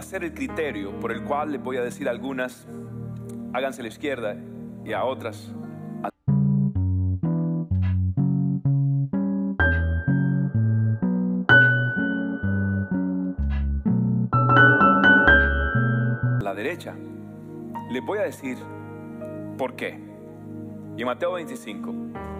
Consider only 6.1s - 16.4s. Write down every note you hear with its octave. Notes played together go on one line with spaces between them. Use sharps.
C#3 G3
F#2
E3 B3 D4
F#2
C#3 F#3
C#3
G3 C#4
E2 G6
C#3 F#3 C#4
A2
F#3 B3
B2 F#6
F#3 A3 C#4
G2
F#3 C#4
C#2
B2 F#3 A3
B2 E6
E6
F#6
G3 C#4 E6
F#6
C#2 G6
B2 A3
B2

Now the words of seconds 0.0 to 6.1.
a ser el criterio por el cual les voy a decir a algunas, háganse a la izquierda y a otras a